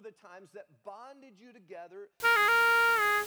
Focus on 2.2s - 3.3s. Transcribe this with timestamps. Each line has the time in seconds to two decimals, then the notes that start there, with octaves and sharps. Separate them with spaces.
2.24 A#4
2.36 G#4
2.48 A#4
2.99 G#4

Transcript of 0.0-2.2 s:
the times that bonded you together